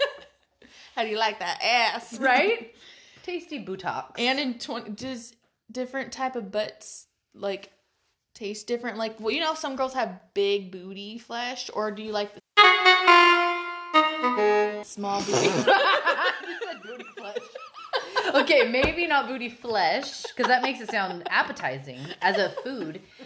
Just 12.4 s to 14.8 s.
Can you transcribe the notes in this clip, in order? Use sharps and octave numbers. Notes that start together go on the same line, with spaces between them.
G#4
F#4
F#4
F4
D#4
B3
G#3